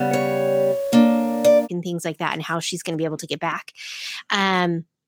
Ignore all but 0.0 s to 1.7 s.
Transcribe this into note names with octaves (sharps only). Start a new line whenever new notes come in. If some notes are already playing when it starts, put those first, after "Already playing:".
Already playing: C#3 G3 B3
C#5
D3 A#3 D4
D5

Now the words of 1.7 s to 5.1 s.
and things like that, and how she's going to be able to get back. Um,